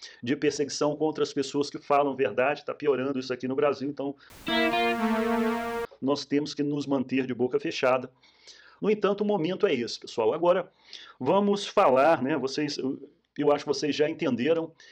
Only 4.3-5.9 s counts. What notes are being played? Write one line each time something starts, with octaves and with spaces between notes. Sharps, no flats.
A#3 E4
F4
A3
A#3